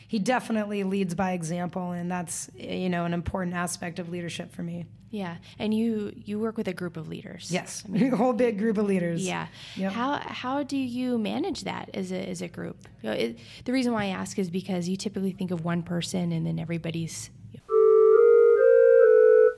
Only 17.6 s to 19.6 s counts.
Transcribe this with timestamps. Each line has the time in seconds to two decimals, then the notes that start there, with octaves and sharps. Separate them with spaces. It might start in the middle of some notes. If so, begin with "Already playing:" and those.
17.70 G4 A4
18.14 G#4 A#4
18.58 A#4 C5
19.01 A4 B4